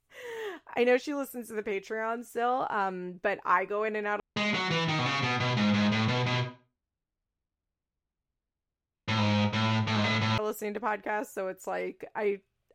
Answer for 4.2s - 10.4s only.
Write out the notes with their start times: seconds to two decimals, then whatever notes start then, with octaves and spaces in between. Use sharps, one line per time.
4.37 G#3
4.54 F#3
4.71 E3
4.88 D#3
4.99 B2
5.06 C#3
5.23 B2
5.40 B2
5.57 G#2
5.74 G#2
5.92 A2
6.08 B2
6.26 B2
9.08 A2
9.19 G#2
9.53 A2
9.87 A2
9.95 G#2
10.04 A2
10.21 A2